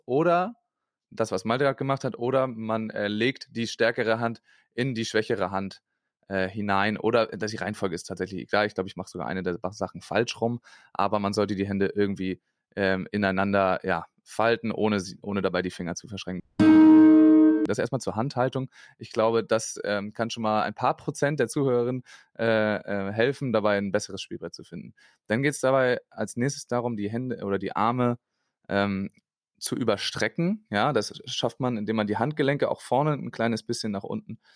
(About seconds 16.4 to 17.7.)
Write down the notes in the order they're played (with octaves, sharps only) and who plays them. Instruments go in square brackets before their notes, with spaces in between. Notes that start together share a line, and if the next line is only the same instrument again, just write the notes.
[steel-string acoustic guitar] A3 D#4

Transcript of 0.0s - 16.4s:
Oder das, was Malte gerade gemacht hat, oder man äh, legt die stärkere Hand in die schwächere Hand äh, hinein. Oder dass die Reihenfolge ist tatsächlich egal. Ich glaube, ich mache sogar eine der Sachen falsch rum, aber man sollte die Hände irgendwie ähm, ineinander ja, falten, ohne, ohne dabei die Finger zu verschränken.